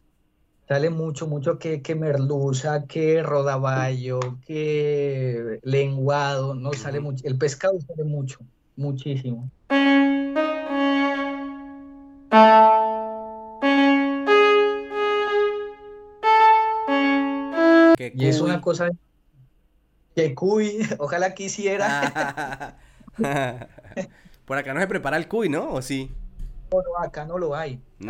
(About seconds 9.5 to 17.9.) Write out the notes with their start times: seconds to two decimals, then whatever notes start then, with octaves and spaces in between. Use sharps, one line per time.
9.71 C#4
10.36 D#4
10.69 C#4
12.32 A3
13.63 C#4
14.28 G#4
14.93 G#4
16.23 A4
16.89 C#4
17.54 E4